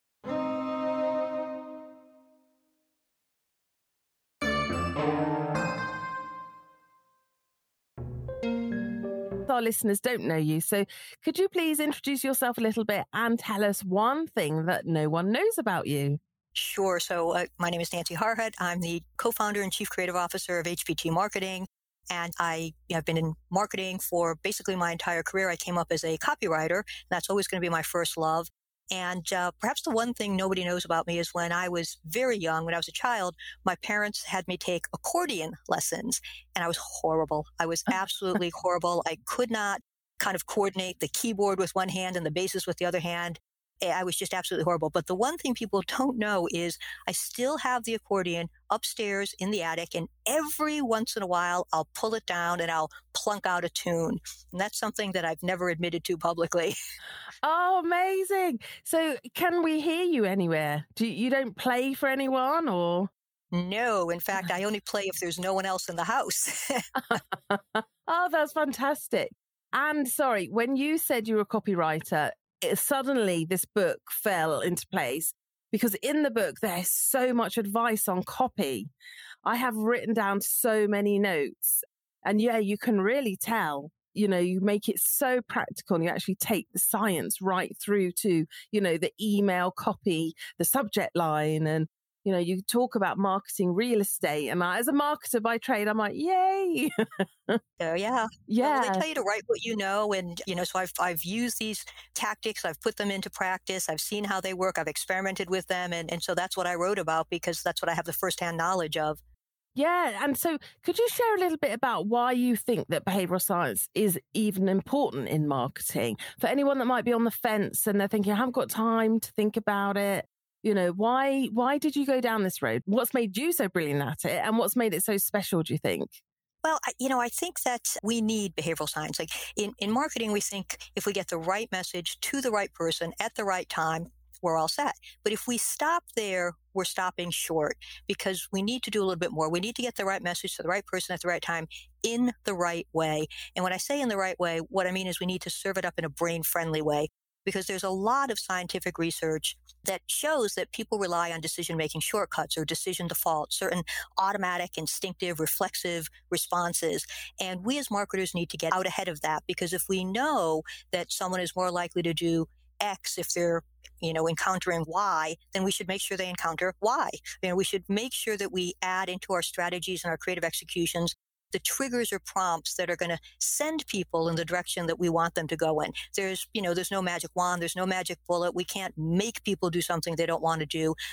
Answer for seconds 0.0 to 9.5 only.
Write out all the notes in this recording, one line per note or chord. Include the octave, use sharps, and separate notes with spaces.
C4 D#4
D2 D5 C#7
F2 E7
D3 D#3
A#1 C5 D#7
C5
D#1 C#2 B2
C5
A#3
B1 G3 G#6
G4 D5
B1 G3 G4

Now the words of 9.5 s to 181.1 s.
our listeners don't know you. So could you please introduce yourself a little bit and tell us one thing that no one knows about you? Sure. So uh, my name is Nancy Harhut. I'm the co-founder and chief creative officer of HBT Marketing. And I have been in marketing for basically my entire career. I came up as a copywriter. That's always going to be my first love. And uh, perhaps the one thing nobody knows about me is when I was very young, when I was a child, my parents had me take accordion lessons, and I was horrible. I was absolutely horrible. I could not kind of coordinate the keyboard with one hand and the basses with the other hand. Eh, I was just absolutely horrible. But the one thing people don't know is I still have the accordion upstairs in the attic and every once in a while I'll pull it down and I'll plunk out a tune. And that's something that I've never admitted to publicly. Oh, amazing. So can we hear you anywhere? Do you, you don't play for anyone or? No, in fact, I only play if there's no one else in the house. oh, that's fantastic. And sorry, when you said you were a copywriter, suddenly this book fell into place because in the book there's so much advice on copy. I have written down so many notes and yeah, you can really tell, you know, you make it so practical and you actually take the science right through to, you know, the email copy, the subject line and you know, you talk about marketing real estate. And I, as a marketer by trade, I'm like, yay. oh, yeah. Yeah. Well, they tell you to write what you know. And, you know, so I've, I've used these tactics. I've put them into practice. I've seen how they work. I've experimented with them. And, and so that's what I wrote about because that's what I have the firsthand knowledge of. Yeah. And so could you share a little bit about why you think that behavioral science is even important in marketing for anyone that might be on the fence and they're thinking, I haven't got time to think about it? You know why why did you go down this road what's made you so brilliant at it and what's made it so special do you think well, you know, I think that we need behavioral science. Like in, in marketing, we think if we get the right message to the right person at the right time, we're all set. But if we stop there, we're stopping short because we need to do a little bit more. We need to get the right message to the right person at the right time in the right way. And when I say in the right way, what I mean is we need to serve it up in a brain friendly way because there's a lot of scientific research that shows that people rely on decision making shortcuts or decision default, certain automatic, instinctive, reflexive responses. And we as marketers need to get out ahead of that because if we know that someone is more likely to do X if they're you know, encountering why, then we should make sure they encounter why. You know, we should make sure that we add into our strategies and our creative executions the triggers or prompts that are going to send people in the direction that we want them to go in. There's, you know, there's no magic wand. There's no magic bullet. We can't make people do something they don't want to do,